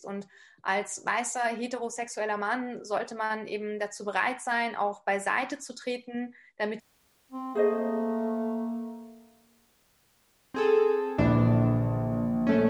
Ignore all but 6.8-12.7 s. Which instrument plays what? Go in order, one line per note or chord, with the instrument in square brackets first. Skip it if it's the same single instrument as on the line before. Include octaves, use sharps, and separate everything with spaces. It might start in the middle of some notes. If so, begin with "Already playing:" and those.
[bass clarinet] C4
[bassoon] A3 [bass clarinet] A#3 [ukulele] G#4 C5 D#5
[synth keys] C4 G#4 A4
[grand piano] A#1 [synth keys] D3 E3 D4
[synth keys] A3 C#4